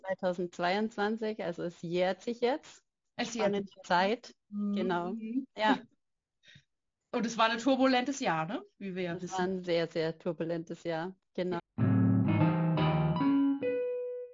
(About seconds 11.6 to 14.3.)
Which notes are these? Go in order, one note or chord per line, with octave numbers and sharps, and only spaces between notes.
A2 C3 E3 F#3
G#2 E3 D#4
E3 D#4 C5 A5
D#2 F3 G4 D#5 B5
C#4 B5
B4